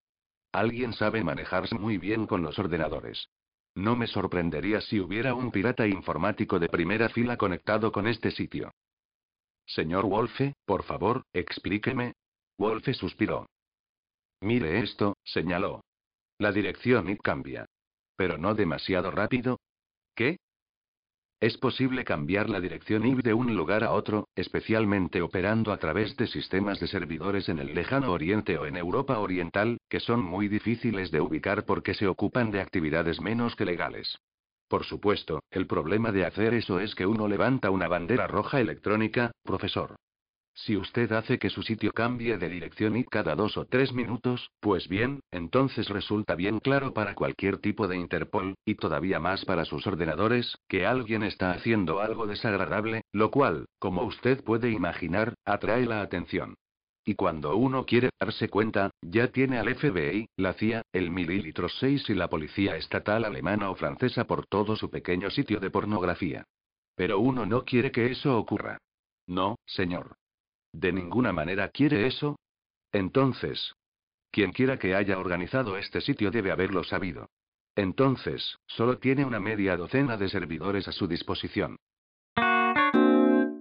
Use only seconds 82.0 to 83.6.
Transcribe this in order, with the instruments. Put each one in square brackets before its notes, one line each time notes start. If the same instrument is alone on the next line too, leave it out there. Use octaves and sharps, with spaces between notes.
[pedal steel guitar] A#3 F#4
D4 C#5
[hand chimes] A#3 D4 F#4 [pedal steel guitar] C4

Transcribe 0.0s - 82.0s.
Alguien sabe manejarse muy bien con los ordenadores. No me sorprendería si hubiera un pirata informático de primera fila conectado con este sitio. Señor Wolfe, por favor, explíqueme. Wolfe suspiró. Mire esto, señaló. La dirección cambia. Pero no demasiado rápido. ¿Qué? Es posible cambiar la dirección IP de un lugar a otro, especialmente operando a través de sistemas de servidores en el lejano oriente o en Europa Oriental, que son muy difíciles de ubicar porque se ocupan de actividades menos que legales. Por supuesto, el problema de hacer eso es que uno levanta una bandera roja electrónica, profesor. Si usted hace que su sitio cambie de dirección y cada dos o tres minutos, pues bien, entonces resulta bien claro para cualquier tipo de Interpol, y todavía más para sus ordenadores, que alguien está haciendo algo desagradable, lo cual, como usted puede imaginar, atrae la atención. Y cuando uno quiere darse cuenta, ya tiene al FBI, la CIA, el Mililitro 6 y la policía estatal alemana o francesa por todo su pequeño sitio de pornografía. Pero uno no quiere que eso ocurra. No, señor. ¿De ninguna manera quiere eso? Entonces. Quien quiera que haya organizado este sitio debe haberlo sabido. Entonces, solo tiene una media docena de servidores a su disposición.